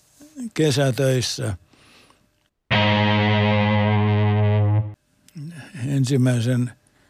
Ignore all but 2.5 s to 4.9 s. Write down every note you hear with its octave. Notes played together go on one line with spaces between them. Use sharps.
C2 G#2